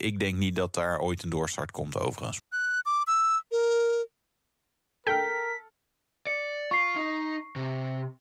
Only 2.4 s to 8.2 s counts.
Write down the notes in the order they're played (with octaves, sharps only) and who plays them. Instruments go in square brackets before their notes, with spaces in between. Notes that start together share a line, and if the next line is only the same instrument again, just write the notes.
[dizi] F#6
D6
E6
A#4
[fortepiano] A4 F6 [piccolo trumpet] A#4 [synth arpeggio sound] G5 [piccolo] B6
[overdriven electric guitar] D5 [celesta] C#7
[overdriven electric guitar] F4 [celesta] C#6 C7
[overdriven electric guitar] D#4
C3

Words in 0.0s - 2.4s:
ik denk niet dat daar ooit een doorstart komt, overigens.